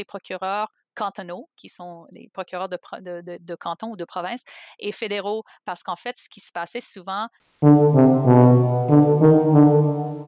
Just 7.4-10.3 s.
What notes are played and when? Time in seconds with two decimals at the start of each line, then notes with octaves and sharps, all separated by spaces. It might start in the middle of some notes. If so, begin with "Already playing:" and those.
7.62 D3
7.94 C3
8.26 B2
8.89 D3
9.21 D#3
9.53 D3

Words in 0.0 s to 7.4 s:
procureurs cantonaux, qui sont les procureurs de, de, de, canton ou de province, et fédéraux, parce qu'en fait, ce qui se passait souvent